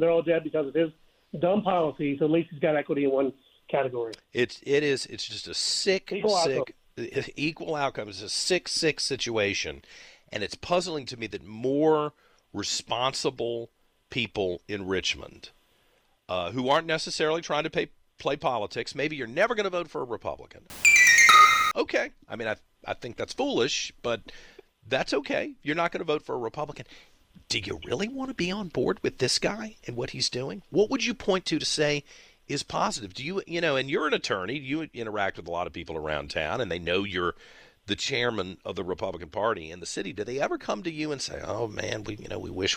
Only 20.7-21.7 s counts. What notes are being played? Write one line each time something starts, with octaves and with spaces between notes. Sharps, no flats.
D7
B6
A#6
C7
D#6